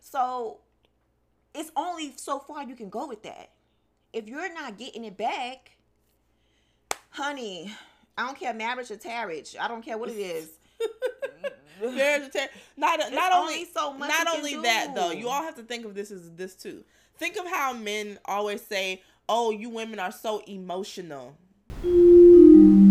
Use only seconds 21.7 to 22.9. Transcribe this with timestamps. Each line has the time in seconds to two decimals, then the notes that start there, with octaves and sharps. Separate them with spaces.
21.84 F4
22.33 D#4
22.54 G3